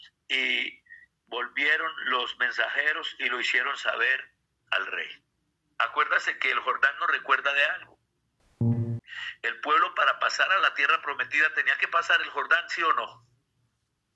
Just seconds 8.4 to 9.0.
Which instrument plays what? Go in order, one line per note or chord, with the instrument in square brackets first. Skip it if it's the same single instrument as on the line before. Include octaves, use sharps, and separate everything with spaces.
[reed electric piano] A#2